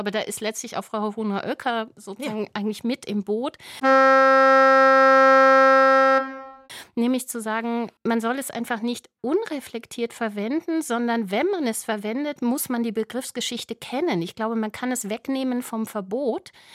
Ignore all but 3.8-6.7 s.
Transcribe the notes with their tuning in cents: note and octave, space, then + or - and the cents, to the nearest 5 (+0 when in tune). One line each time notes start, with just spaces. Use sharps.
C4 +35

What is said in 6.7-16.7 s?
nämlich zu sagen, man soll es einfach nicht unreflektiert verwenden, sondern wenn man es verwendet, muss man die Begriffsgeschichte kennen. Ich glaube, man kann es wegnehmen vom Verbot